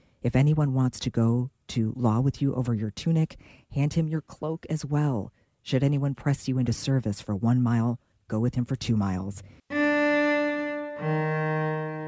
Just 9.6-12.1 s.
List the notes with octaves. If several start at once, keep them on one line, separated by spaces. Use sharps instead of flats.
D4
D#3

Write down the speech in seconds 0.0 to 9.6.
If anyone wants to go to law with you over your tunic, hand him your cloak as well. Should anyone press you into service for one mile, go with him for two miles.